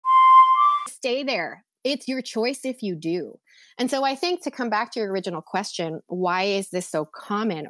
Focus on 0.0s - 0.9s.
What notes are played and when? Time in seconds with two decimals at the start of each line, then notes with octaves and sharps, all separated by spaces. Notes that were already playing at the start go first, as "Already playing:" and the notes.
0.06 C6
0.56 D6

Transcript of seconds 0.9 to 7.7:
stay there. It's your choice if you do. And so I think to come back to your original question, why is this so common